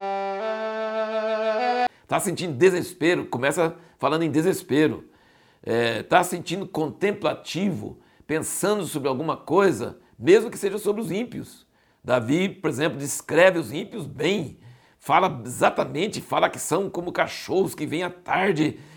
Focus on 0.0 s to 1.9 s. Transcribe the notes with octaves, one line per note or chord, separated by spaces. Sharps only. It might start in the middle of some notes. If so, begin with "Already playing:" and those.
Already playing: G3
A3
B3